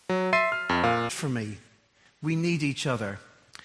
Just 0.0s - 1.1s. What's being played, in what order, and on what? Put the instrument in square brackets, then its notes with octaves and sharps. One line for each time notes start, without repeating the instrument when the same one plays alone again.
[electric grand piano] F#3
E5 C6 A6 C7 D#7
F6
F2
A#2 F5